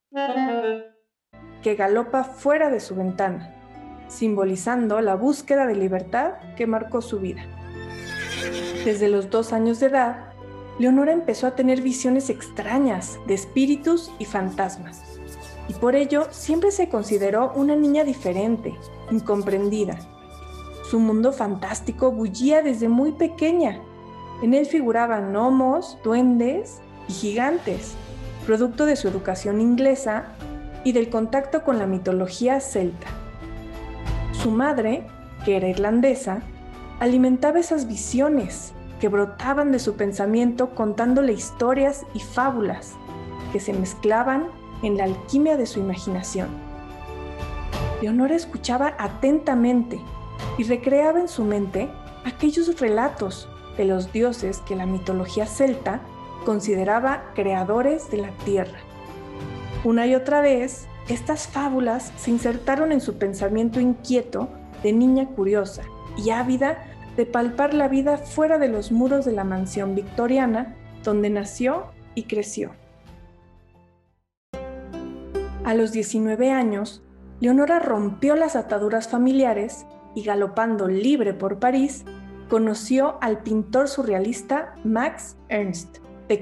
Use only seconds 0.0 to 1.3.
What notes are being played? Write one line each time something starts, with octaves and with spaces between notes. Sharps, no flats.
C#4
B3
C4
A#3
A3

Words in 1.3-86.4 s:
que galopa fuera de su ventana, simbolizando la búsqueda de libertad que marcó su vida. Desde los dos años de edad, Leonora empezó a tener visiones extrañas de espíritus y fantasmas y por ello siempre se consideró una niña diferente, incomprendida. Su mundo fantástico bullía desde muy pequeña. En él figuraban gnomos, duendes y gigantes, producto de su educación inglesa y del contacto con la mitología celta. Su madre, que era irlandesa, alimentaba esas visiones que brotaban de su pensamiento contándole historias y fábulas que se mezclaban en la alquimia de su imaginación. Leonora escuchaba atentamente y recreaba en su mente aquellos relatos de los dioses que la mitología celta consideraba creadores de la tierra. Una y otra vez, estas fábulas se insertaron en su pensamiento inquieto de niña curiosa y ávida de palpar la vida fuera de los muros de la mansión victoriana donde nació y creció. A los 19 años, Leonora rompió las ataduras familiares y galopando libre por París, conoció al pintor surrealista Max Ernst, de